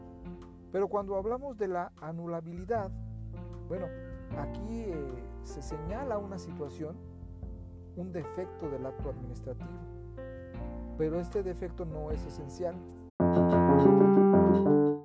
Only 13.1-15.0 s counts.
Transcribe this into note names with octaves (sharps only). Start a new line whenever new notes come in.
F2
F2
F2
C#3
G3
G3
G3
F2
G3
D3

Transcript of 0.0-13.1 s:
Pero cuando hablamos de la anulabilidad, bueno, Aquí eh, se señala una situación, un defecto del acto administrativo, pero este defecto no es esencial,